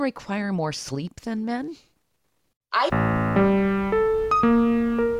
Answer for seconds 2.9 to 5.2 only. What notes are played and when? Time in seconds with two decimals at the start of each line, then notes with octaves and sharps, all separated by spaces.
2.92 A1
3.36 G3
3.92 A4
4.31 D#6
4.43 A#3
4.99 A#4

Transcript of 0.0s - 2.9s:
require more sleep than men? I